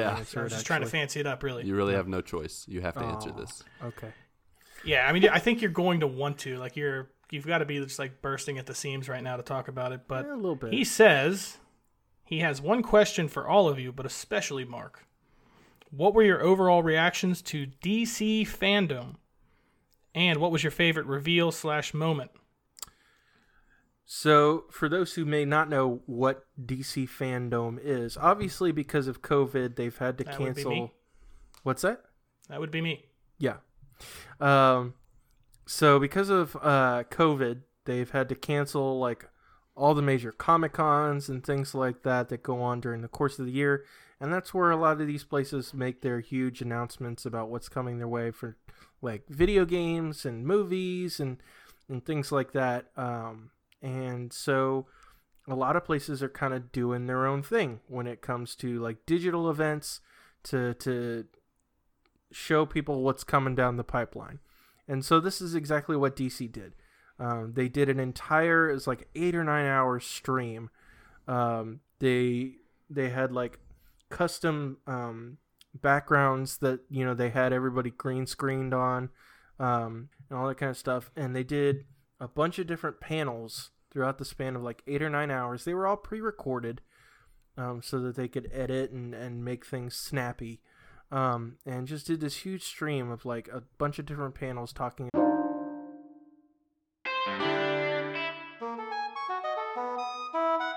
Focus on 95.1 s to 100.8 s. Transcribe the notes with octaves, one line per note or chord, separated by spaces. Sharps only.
D4 D#4 F4 C5
C5
G2
D3 D4 E4 G4
E4
A#3
A4
G#5
C#6
F#4
D#5
A4
B3
D#6
E4
F#5